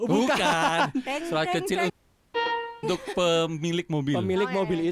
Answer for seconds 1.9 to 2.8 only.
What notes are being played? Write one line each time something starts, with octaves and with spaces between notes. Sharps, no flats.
A#4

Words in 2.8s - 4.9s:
untuk pemilik mobil. Pemilik Oh, iya, mobil iya.